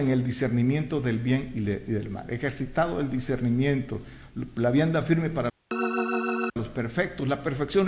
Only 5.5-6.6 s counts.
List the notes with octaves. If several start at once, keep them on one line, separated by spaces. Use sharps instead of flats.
A#3 F#4 E6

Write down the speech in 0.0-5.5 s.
en el discernimiento del bien y del mal. Ejercitado el discernimiento. La vianda firme para